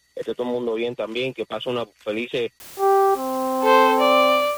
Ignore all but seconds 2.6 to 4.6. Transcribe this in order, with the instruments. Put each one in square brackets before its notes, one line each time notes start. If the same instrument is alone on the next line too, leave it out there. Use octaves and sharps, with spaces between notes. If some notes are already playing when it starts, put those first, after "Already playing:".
[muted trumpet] G4
C4
[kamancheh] A4 C5
D5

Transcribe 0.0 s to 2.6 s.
esté todo el mundo bien también, que pase una feliz